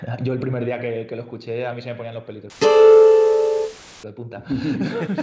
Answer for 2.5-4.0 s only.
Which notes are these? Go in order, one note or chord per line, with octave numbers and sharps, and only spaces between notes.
G#4 A4 C5 D5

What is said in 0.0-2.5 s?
yo el primer día que, que lo escuché a mí se me ponían los pelitos